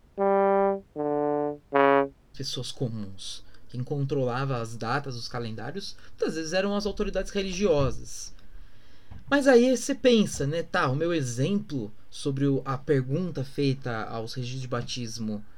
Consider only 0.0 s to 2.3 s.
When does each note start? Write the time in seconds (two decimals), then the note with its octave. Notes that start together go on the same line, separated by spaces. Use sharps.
0.19 G3
0.96 D3
1.73 C#3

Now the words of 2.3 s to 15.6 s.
pessoas comuns. Quem controlava as datas, os calendários, muitas vezes eram as autoridades religiosas. Mas aí você pensa, né? Tá, o meu exemplo sobre a pergunta feita aos registros de batismo